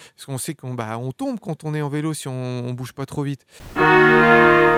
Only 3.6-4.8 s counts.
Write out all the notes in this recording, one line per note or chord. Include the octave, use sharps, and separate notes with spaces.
D#3 A#3 D#4 F#4
F4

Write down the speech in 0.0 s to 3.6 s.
Parce qu'on sait qu'on bah, on tombe quand on est en vélo si on, on bouge pas trop vite.